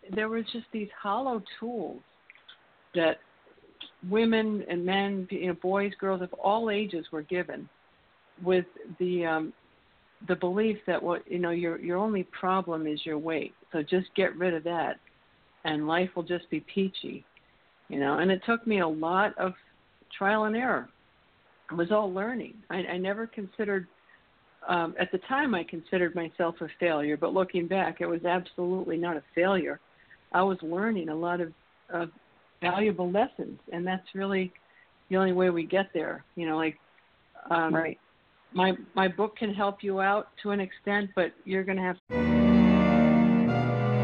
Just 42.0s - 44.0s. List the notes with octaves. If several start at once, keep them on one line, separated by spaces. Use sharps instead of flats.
D#2 D#3 F#3 D4 B4
D5
F5
B2 G#3 B3 D4 F5